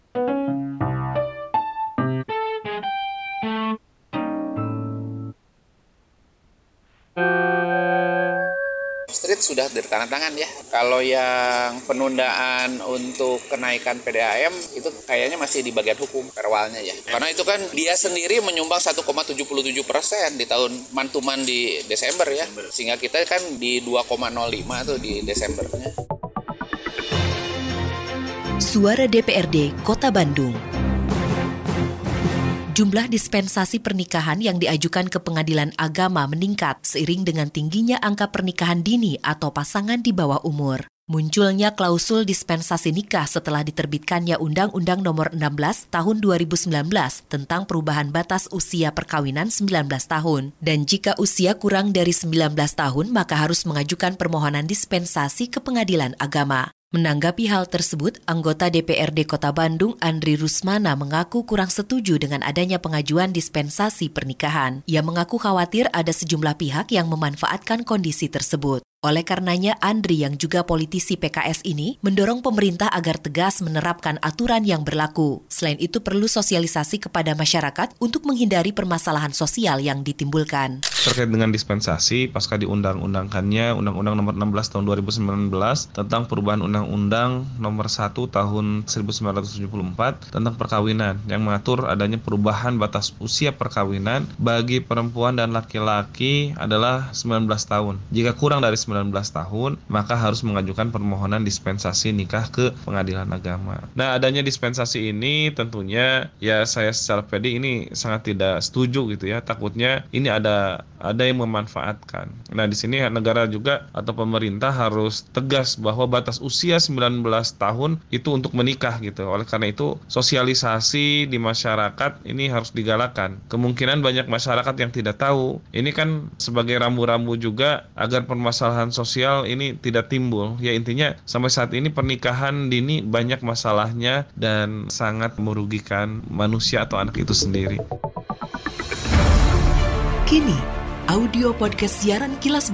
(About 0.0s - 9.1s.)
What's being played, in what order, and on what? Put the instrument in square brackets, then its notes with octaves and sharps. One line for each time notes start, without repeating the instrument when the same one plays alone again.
[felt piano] B3
C#4
C#3
C2
D5
A5
C3
[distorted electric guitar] A4
G#3
G5
A3
[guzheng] G3 D#4 [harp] A#3 C#4 G4
[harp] A2 A3 E6
[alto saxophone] F3 [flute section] F#4 G4 G6 [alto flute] F#5
[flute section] C#5 G6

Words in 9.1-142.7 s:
street sudah ditandatangan ya. Kalau yang penundaan untuk kenaikan PDAM itu kayaknya masih di bagian hukum perwalnya ya. Karena itu kan dia sendiri menyumbang 1,77 persen di tahun mantuman di Desember ya. Sehingga kita kan di 2,05 tuh di Desembernya. Suara DPRD Kota Bandung Jumlah dispensasi pernikahan yang diajukan ke pengadilan agama meningkat seiring dengan tingginya angka pernikahan dini atau pasangan di bawah umur. Munculnya klausul dispensasi nikah setelah diterbitkannya Undang-Undang Nomor 16 Tahun 2019 tentang perubahan batas usia perkawinan 19 tahun. Dan jika usia kurang dari 19 tahun, maka harus mengajukan permohonan dispensasi ke pengadilan agama. Menanggapi hal tersebut, anggota DPRD Kota Bandung Andri Rusmana mengaku kurang setuju dengan adanya pengajuan dispensasi pernikahan. Ia mengaku khawatir ada sejumlah pihak yang memanfaatkan kondisi tersebut. Oleh karenanya, Andri yang juga politisi PKS ini mendorong pemerintah agar tegas menerapkan aturan yang berlaku. Selain itu perlu sosialisasi kepada masyarakat untuk menghindari permasalahan sosial yang ditimbulkan. Terkait dengan dispensasi, pasca diundang-undangkannya Undang-Undang Nomor 16 Tahun 2019 tentang perubahan Undang-Undang Nomor 1 Tahun 1974 tentang perkawinan yang mengatur adanya perubahan batas usia perkawinan bagi perempuan dan laki-laki adalah 19 tahun. Jika kurang dari 19 19 tahun, maka harus mengajukan permohonan dispensasi nikah ke pengadilan agama. Nah, adanya dispensasi ini tentunya ya saya secara pedi ini sangat tidak setuju gitu ya. Takutnya ini ada ada yang memanfaatkan. Nah, di sini negara juga atau pemerintah harus tegas bahwa batas usia 19 tahun itu untuk menikah gitu. Oleh karena itu, sosialisasi di masyarakat ini harus digalakan. Kemungkinan banyak masyarakat yang tidak tahu. Ini kan sebagai rambu-rambu juga agar permasalahan permasalahan sosial ini tidak timbul. Ya intinya sampai saat ini pernikahan dini banyak masalahnya dan sangat merugikan manusia atau anak itu sendiri. Kini, Audio podcast siaran Kilas